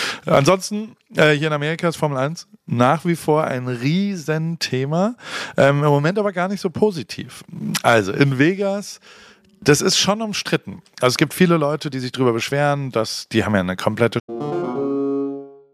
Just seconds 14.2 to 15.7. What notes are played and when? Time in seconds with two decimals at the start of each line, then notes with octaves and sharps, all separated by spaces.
14.28 A#2
14.40 D3
14.52 F3
14.63 B2
14.75 C#3